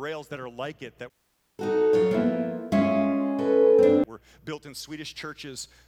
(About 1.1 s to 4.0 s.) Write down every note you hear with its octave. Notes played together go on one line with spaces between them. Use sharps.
D#4 F#4 A4
F#2 F4 C#5
F3 A#3 B3 E4
G#3 C#4 F4 E5
F#4 A4 B4
C4 D4